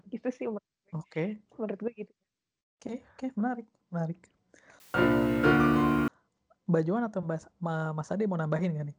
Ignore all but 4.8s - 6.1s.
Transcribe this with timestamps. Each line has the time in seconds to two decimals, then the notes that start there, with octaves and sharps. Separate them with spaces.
4.94 C2 A#2 F3 D4 F4 F6
5.43 D2 D3 A#3 F4 F6
5.60 D6
5.76 C6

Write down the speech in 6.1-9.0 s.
Mbak Joan atau Mbak Ma- Mas Ade mau nambahin nggak nih?